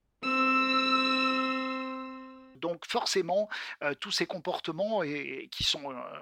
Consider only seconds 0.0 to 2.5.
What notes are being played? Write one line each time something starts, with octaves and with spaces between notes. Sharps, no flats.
C4 E6